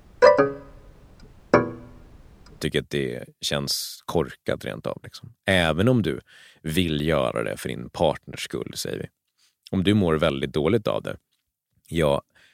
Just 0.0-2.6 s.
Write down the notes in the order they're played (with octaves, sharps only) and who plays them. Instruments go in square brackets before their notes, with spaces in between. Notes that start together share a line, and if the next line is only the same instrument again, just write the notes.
[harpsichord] B4 C5 D5 B5
C#3
E2 A#2 C#6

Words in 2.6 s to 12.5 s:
tycker att det känns korkat rent av. Liksom. Även om du vill göra det för din partners skull, säger vi. Om du mår väldigt dåligt av det, ja,